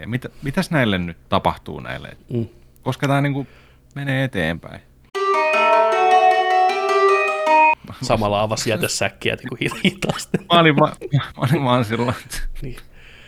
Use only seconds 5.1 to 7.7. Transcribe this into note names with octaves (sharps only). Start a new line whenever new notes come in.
G4
D#4
A3
A3
F#4
F#4
F#4
E5
G4
G4
D#5
D#5
D#4